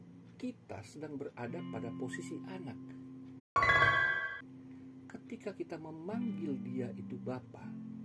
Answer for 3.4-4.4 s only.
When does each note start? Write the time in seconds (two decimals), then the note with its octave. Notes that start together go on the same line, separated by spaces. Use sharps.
3.56 C#6
3.63 B6
3.69 G#6
3.76 C#6
3.82 G6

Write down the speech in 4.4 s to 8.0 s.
Ketika kita memanggil dia itu Bapa,